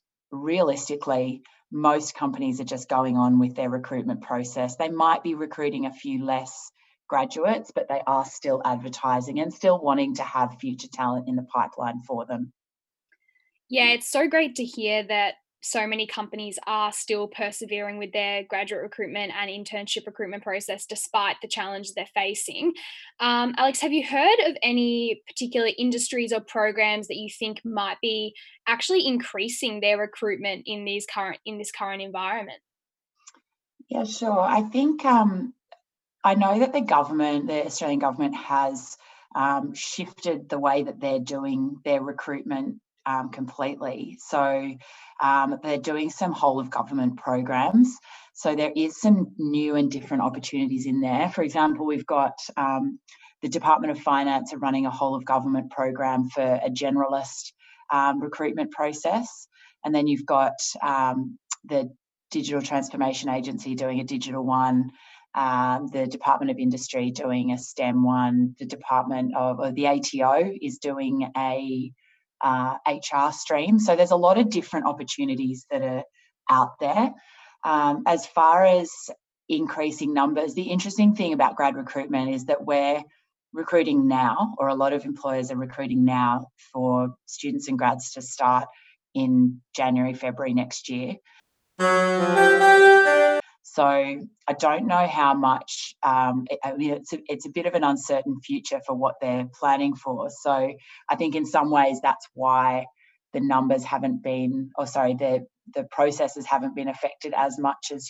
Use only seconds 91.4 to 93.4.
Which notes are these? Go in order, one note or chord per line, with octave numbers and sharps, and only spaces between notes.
F#3
F3
G4
G4
D4